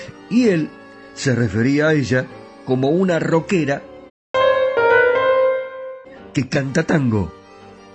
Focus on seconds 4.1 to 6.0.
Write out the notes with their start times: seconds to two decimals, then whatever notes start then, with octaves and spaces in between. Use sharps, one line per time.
4.34 C5
4.40 C#5
4.77 A#4
4.90 B4
5.15 C5